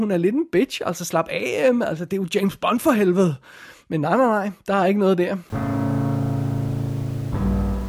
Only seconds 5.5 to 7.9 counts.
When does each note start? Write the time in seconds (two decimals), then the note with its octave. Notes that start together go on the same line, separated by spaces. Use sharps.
5.52 A2 C#3
7.32 A#1 G2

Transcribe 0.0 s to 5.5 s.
Hun er lidt en bitch. Altså slap af, M. Altså det er jo James Bond for helvede. Men nej, nej, nej, der er ikke noget der.